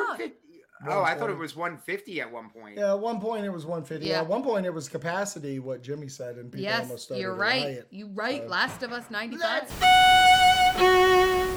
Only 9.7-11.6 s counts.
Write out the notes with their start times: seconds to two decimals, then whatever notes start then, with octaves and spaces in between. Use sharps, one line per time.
9.82 F#5
10.78 F#4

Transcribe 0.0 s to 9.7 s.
150 oh i thought it was 150 at one point yeah, at one point it was one fifty. Yeah. At one point it was capacity. What Jimmy said, and people almost Yes, started you're a right. riot. You right. Uh, Last of Us ninety let's five.